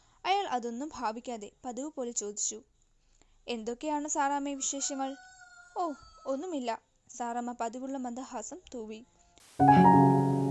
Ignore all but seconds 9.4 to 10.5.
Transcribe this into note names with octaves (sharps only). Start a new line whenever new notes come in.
C#3 F#5
G#5
F#3
A#5
C#3